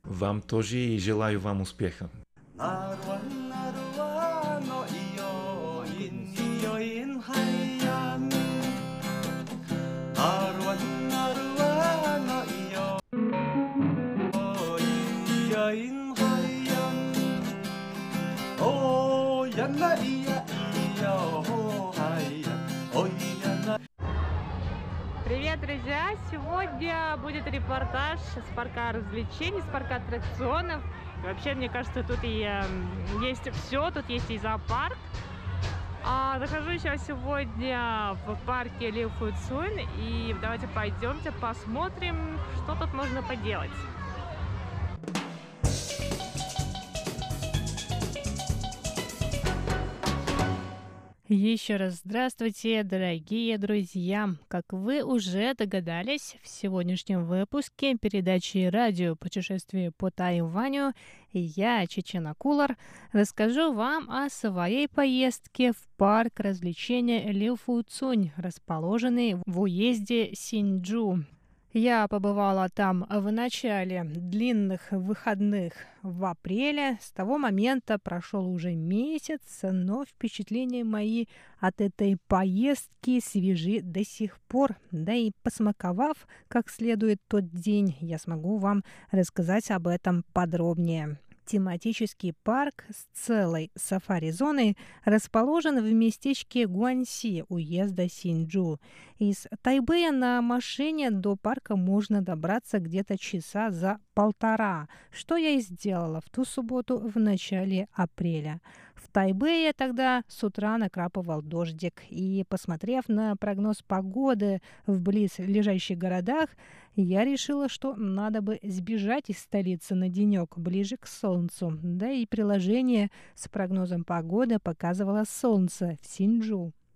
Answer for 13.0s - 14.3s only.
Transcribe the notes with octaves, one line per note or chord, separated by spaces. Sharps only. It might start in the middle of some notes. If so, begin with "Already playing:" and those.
A3 B3
D2 C#5 A#5
C#4
G#2 D3 E3 G#3 C4 D4
B3
G3 G#3 D4 F4 F#4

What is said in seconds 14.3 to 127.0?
Привет, друзья! Сегодня будет репортаж с парка развлечений, с парка аттракционов. Вообще, мне кажется, тут и э, есть все, тут есть и зоопарк. А, нахожусь я сегодня в парке Лив Фуцун, и давайте пойдемте посмотрим, что тут можно поделать. Еще раз здравствуйте, дорогие друзья! Как вы уже догадались, в сегодняшнем выпуске передачи «Радио путешествие по Тайваню» я, Чечена Кулар, расскажу вам о своей поездке в парк развлечения Лю Фу Цунь, расположенный в уезде Синджу, я побывала там в начале длинных выходных в апреле. С того момента прошел уже месяц, но впечатления мои от этой поездки свежи до сих пор. Да и посмаковав как следует тот день, я смогу вам рассказать об этом подробнее тематический парк с целой сафари-зоной расположен в местечке Гуанси, уезда Синджу. Из Тайбэя на машине до парка можно добраться где-то часа за полтора, что я и сделала в ту субботу в начале апреля. В Тайбэе тогда с утра накрапывал дождик, и, посмотрев на прогноз погоды в близ лежащих городах, я решила, что надо бы сбежать из столицы на денек ближе к солнцу. Да и приложение с прогнозом погоды показывало солнце в Синджу.